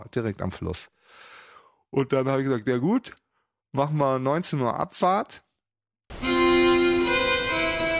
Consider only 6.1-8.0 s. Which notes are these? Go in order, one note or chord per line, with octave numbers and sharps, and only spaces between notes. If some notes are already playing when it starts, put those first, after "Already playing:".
C4 F4
B4 C5
E4